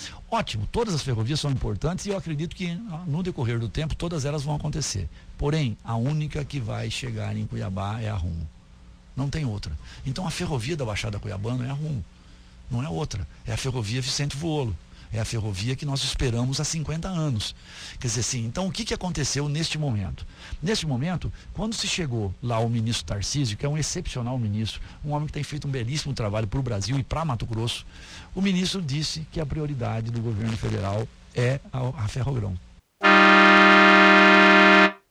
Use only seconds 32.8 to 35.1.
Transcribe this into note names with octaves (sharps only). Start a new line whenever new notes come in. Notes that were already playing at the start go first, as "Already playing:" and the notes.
G3 D#4 F4